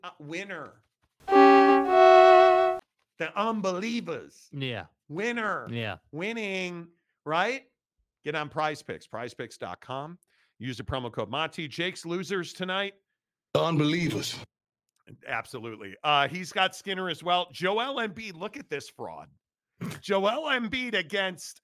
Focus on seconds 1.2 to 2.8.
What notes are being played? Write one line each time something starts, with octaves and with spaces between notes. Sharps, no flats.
C#4 G4
F#4 E5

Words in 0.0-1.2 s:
a winner.